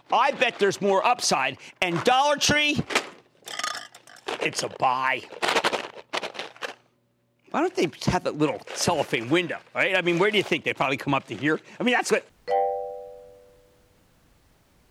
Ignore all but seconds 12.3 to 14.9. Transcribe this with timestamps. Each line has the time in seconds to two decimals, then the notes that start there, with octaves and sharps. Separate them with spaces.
12.48 B4 D5 F5 G5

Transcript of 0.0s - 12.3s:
I bet there's more upside. And Dollar Tree, it's a buy. Why don't they have that little cellophane window, right? I mean, where do you think they probably come up to here? I mean, that's what.